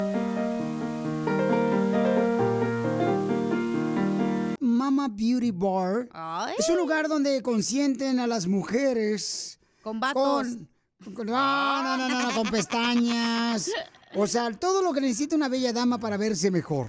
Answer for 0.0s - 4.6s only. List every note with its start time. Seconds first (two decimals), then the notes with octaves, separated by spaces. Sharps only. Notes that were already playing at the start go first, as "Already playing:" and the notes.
Already playing: G3 D#5
0.14 A#3
0.36 A#3 D#5
0.59 D#3
0.81 A#3
1.04 D#3
1.27 G3 A#4
1.39 C5
1.49 A#3 A#4
1.72 G3
1.93 A#3 D#5
2.05 C5
2.16 A#3 A#4
2.39 A#2 G4
2.62 A#3 A#4
2.84 D#3 C5
3.00 F4
3.07 G3 G4
3.29 A#3
3.51 A#3 F4
3.74 D#3
3.96 G3
4.19 A#3